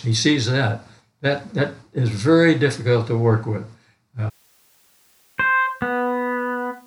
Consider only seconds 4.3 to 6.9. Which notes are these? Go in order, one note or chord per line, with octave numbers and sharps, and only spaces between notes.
C5
B3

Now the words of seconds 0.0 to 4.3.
He sees that. That that is very difficult to work with.